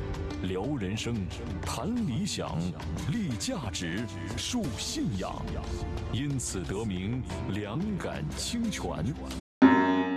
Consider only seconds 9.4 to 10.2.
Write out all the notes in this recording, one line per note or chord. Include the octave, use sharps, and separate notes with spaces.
F#2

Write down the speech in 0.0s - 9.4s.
聊人生，谈理想，立价值，树信仰，因此得名两杆清泉，